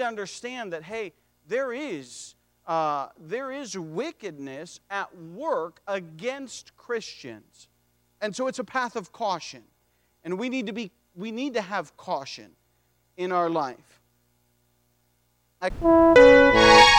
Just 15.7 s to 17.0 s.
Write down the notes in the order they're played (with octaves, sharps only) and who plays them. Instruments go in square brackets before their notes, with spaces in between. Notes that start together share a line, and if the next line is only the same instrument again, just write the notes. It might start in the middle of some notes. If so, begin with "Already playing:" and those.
[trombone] E4
[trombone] C#4 [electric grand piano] B4
[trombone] A2 [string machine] G#5 A#5 C#6